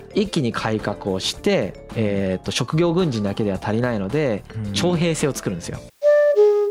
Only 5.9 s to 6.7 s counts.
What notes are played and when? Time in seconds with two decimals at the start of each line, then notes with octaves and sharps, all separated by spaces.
6.03 D5
6.36 G#4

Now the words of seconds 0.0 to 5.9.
一気に改革をして、えー、と職業軍人だけでは足りないのでうん。徴兵制を作るんですよ。